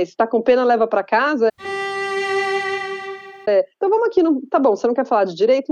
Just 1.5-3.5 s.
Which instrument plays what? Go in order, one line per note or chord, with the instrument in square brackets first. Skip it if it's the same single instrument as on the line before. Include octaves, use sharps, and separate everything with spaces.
[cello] G4